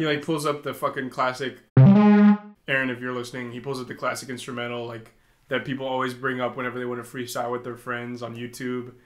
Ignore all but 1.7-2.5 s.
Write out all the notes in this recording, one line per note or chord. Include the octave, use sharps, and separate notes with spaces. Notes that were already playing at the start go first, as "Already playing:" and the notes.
C3
G3
G#3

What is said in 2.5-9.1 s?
Aaron, if you're listening, he pulls up the classic instrumental like that people always bring up whenever they want to freestyle with their friends on YouTube.